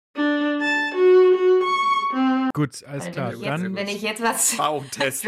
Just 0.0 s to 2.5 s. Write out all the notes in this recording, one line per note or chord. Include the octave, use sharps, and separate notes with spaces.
D4
A5
F#4
F#4
C#6
C4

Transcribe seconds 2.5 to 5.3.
Gut, alles Weil klar. Wenn ich, jetzt, dann, wenn ich jetzt was War auch ein Test.